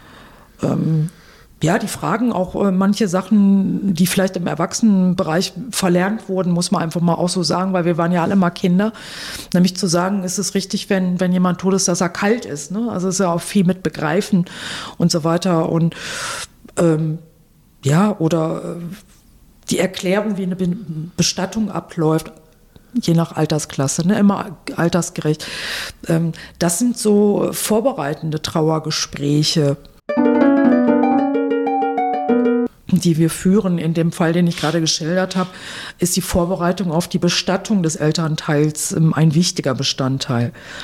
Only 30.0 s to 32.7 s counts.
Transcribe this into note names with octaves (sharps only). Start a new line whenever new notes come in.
D5
B3 D4
A#4
D4
C#4 E4
E4
B3
D5
B3 D4 A#4
G5
C#4
D5
A#4
A#4
G5
A#4
F#5
D5
B3 A#4
A#4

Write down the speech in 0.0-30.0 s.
Ähm, ja, die fragen auch äh, manche Sachen, die vielleicht im Erwachsenenbereich verlernt wurden, muss man einfach mal auch so sagen, weil wir waren ja alle mal Kinder. Nämlich zu sagen, ist es richtig, wenn, wenn jemand tot ist, dass er kalt ist. Ne? Also ist ja auch viel mit Begreifen und so weiter. Und ähm, ja, oder äh, die Erklärung, wie eine Bestattung abläuft, je nach Altersklasse, ne, immer altersgerecht. Ähm, das sind so vorbereitende Trauergespräche